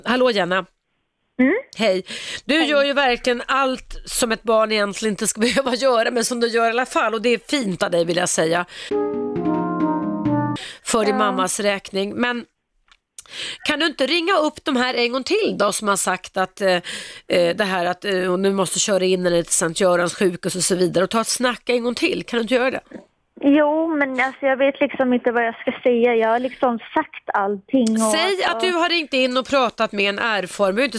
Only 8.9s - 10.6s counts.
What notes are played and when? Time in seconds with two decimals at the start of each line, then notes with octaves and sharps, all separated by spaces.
8.91 D4 G#4
9.14 B3
9.36 F3 F4
9.45 D#4
9.54 F3 F4
9.80 D4 D#4
10.03 G#3
10.25 B2 D4